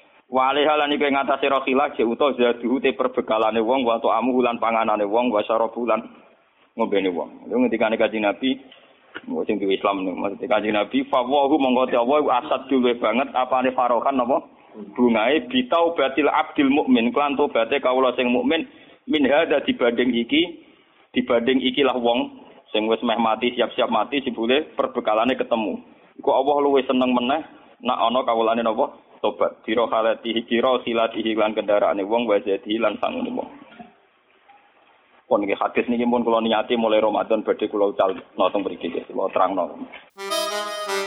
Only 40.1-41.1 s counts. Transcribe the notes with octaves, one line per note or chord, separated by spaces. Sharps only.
G3
E4 D#5
G#3
D#5
G3 D4